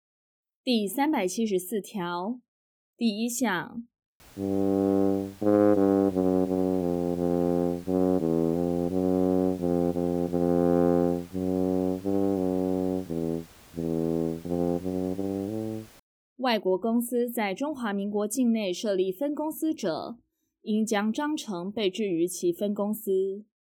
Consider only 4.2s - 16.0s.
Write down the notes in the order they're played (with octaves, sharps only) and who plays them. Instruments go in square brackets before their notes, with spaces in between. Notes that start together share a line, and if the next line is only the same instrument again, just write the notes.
[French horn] G2
G#2
G2
F#2
F#2
F2
F2
F#2
E2
F2
F#2
F2
F2
F2
F#2
G2
F#2
E2
E2
F2
F#2
G2
A2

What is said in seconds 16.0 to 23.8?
外国公司在中华民国境内设立分公司者，应将章程备置于其分公司，